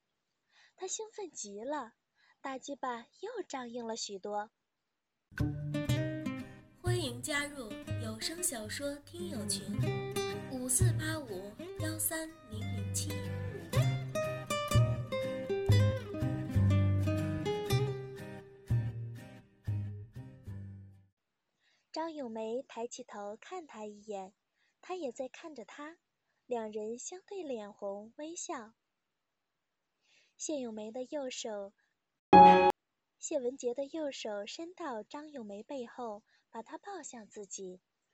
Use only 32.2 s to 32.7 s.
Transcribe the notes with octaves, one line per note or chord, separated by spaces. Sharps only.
F#3 G#5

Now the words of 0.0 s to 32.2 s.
他兴奋极了，大鸡巴又胀硬了许多。欢迎加入有声小说听友群：五四八五幺三零零七。张咏梅抬起头看他一眼，他也在看着他，两人相对脸红微笑。谢咏梅的右手，